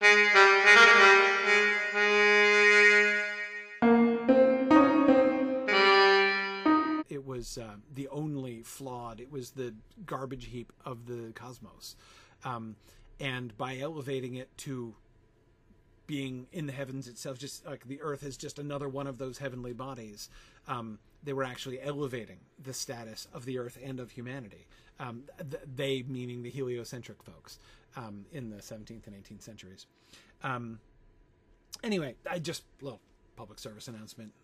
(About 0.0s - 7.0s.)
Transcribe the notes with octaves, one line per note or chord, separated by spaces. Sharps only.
G#3
G3
G#3
A#3
G#3
G3
G#3
G#3
A#3
C4
D#4
C#4
C4
G#3
G3
D#4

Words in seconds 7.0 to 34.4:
it was uh, the only flawed. It was the garbage heap of the cosmos, um, and by elevating it to being in the heavens itself, just like the Earth is just another one of those heavenly bodies. Um, they were actually elevating the status of the Earth and of humanity. Um, th- they meaning the heliocentric folks um, in the 17th and 18th centuries. Um, anyway, I just little public service announcement.